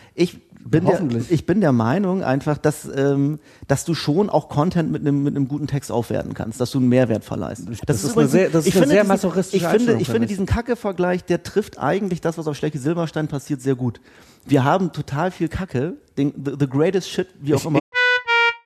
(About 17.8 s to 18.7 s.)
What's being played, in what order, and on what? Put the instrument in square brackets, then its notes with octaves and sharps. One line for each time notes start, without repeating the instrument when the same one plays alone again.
[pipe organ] B4
A#4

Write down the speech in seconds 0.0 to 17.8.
Ich bin, der, Hoffentlich. ich bin der Meinung einfach, dass, ähm, dass du schon auch Content mit einem, mit einem guten Text aufwerten kannst, dass du einen Mehrwert verleihst. Das ist eine sehr- das ist ich eine finde sehr diesen- masochistische Ich finde, ich finde diesen Kacke-Vergleich, der trifft eigentlich das, was auf Schlecke Silberstein passiert, sehr gut. Wir haben total viel Kacke, den, the, the greatest shit, wie auch Ich, immer.